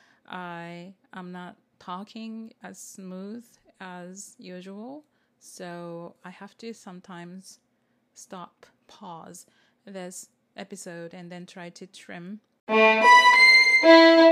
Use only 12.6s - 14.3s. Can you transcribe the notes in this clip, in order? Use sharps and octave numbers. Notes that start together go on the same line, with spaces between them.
A3
B5
C7
E4